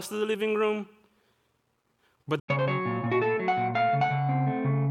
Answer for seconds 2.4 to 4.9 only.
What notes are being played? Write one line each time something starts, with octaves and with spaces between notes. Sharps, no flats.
C#3 C#5
C5
F#3 C#5
A#2
A#2
F#4
A3 A4
F#3
F#5
A#2
A3 F5
C#3
F#5
C#3
C4
A3
C#3